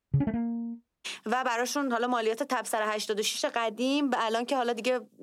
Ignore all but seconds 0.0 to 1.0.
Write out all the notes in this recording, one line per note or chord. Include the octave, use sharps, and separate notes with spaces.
C#3
C#4
A3
A#3